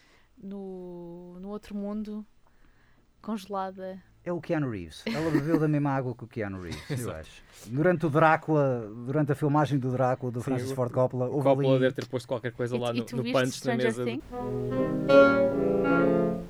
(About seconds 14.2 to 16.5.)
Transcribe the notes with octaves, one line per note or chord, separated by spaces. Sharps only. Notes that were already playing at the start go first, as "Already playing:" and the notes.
B2 G#3 B3
C3 D#3 G3 C4
A#2 G3 C#4
C#3 E3 G3
C#3 F3 A3 C#4